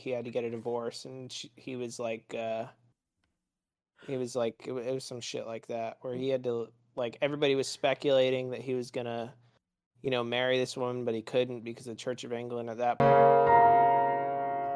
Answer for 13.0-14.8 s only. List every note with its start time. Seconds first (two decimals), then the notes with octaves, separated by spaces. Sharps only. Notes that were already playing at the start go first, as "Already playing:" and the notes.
Already playing: C#3 A#3 C#4 C#5 F5
13.47 F5 A#5